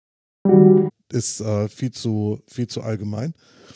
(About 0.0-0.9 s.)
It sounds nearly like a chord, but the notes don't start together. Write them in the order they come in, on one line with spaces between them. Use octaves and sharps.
G3 F#4 D#3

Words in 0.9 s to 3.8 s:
ist äh, viel zu, viel zu allgemein.